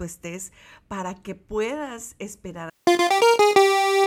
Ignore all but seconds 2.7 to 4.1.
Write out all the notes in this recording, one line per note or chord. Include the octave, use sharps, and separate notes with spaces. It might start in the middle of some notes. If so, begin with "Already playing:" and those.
F4
F4
G4
A#4
G#4
G4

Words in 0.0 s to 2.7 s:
estés para que puedas esperar